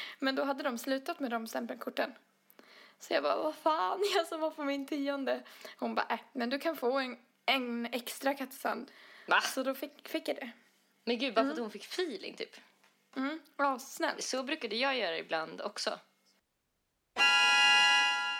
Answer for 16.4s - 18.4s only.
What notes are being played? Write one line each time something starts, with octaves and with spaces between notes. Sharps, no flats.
G#5 B5 F6